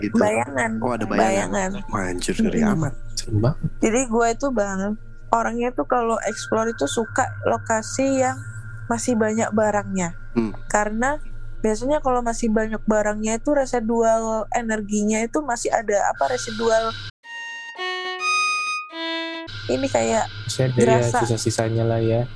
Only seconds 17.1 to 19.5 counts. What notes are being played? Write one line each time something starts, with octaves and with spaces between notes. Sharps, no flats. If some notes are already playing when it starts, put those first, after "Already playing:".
A#5
F#4
D#6
E4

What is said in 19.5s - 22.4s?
ini kayak ada ya sisa-sisanya lah ya.